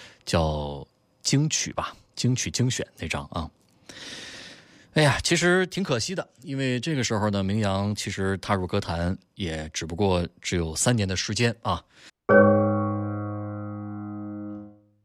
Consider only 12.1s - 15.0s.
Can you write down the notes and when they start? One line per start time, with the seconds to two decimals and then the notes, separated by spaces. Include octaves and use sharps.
12.29 G#2 G#4 B4 C#5 G5 C#6